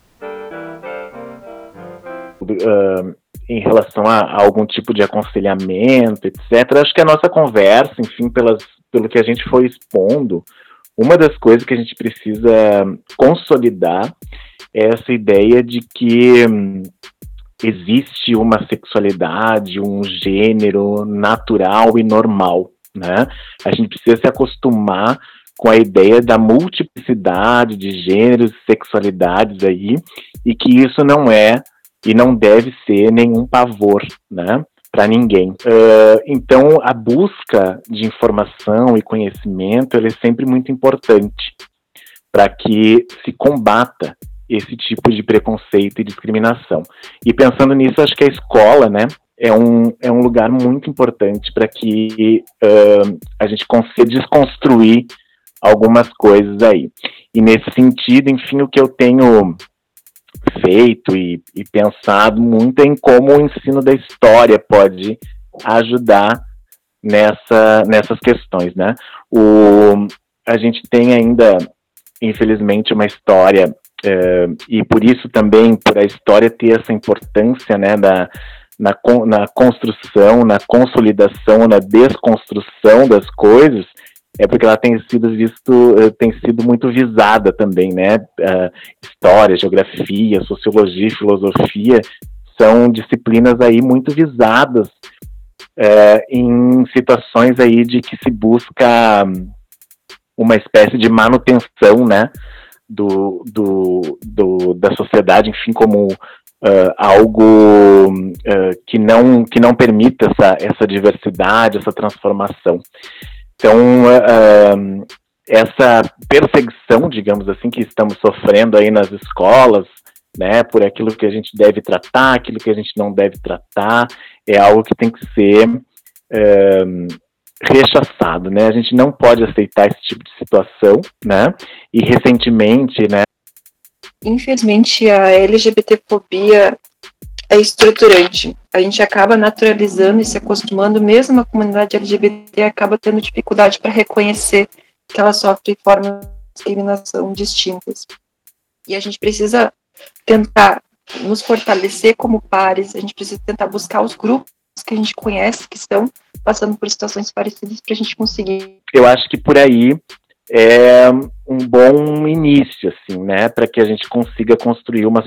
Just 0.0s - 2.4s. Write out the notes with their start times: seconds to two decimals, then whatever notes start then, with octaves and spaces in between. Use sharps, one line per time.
0.20 G3 A#3 D4 A4
0.50 E3 G3 A#3 E4
0.82 G3 D4 A4 C5 F5
1.12 C3 G3 A#3
1.42 G3 A#3 E4
1.72 G2 D3 F3
2.02 F3 C4 E4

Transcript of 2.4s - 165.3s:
uh, em relação a, a, algum tipo de aconselhamento, etc. Acho que a nossa conversa, enfim, pelas, pelo que a gente foi expondo, uma das coisas que a gente precisa consolidar é essa ideia de que hum, existe uma sexualidade, um gênero natural e normal, né? A gente precisa se acostumar com a ideia da multiplicidade de gêneros e sexualidades aí, e que isso não é e não deve ser nenhum pavor, né? Para ninguém. Uh, então, a busca de informação e conhecimento é sempre muito importante para que se combata esse tipo de preconceito e discriminação. E pensando nisso, acho que a escola, né, é um, é um lugar muito importante para que uh, a gente consiga desconstruir algumas coisas aí. E nesse sentido, enfim, o que eu tenho feito e, e pensado muito em como o ensino da história pode ajudar nessa, nessas questões, né? O, a gente tem ainda, infelizmente, uma história, é, e por isso também, por a história ter essa importância, né, da, na, na construção, na consolidação, na desconstrução das coisas, é porque ela tem sido visto, eh, tem sido muito visada também, né? Uh, história, geografia, sociologia, filosofia são disciplinas aí muito visadas uh, em situações aí de que se busca uma espécie de manutenção, né? Do, do, do, da sociedade, enfim, como uh, algo uh, que, não, que não permita essa, essa diversidade, essa transformação. Então, uh, essa perseguição, digamos assim, que estamos sofrendo aí nas escolas, né, por aquilo que a gente deve tratar, aquilo que a gente não deve tratar, é algo que tem que ser rechaçado, né? A gente não pode aceitar esse tipo de situação, né? E recentemente, né? Infelizmente, a LGBTfobia é estruturante. A gente acaba naturalizando e se acostumando, mesmo a comunidade LGBT acaba tendo dificuldade para reconhecer que ela sofre formas de discriminação distintas. E a gente precisa tentar nos fortalecer como pares, a gente precisa tentar buscar os grupos que a gente conhece que estão passando por situações parecidas para a gente conseguir. Eu acho que por aí é um bom início, assim, né, para que a gente consiga construir uma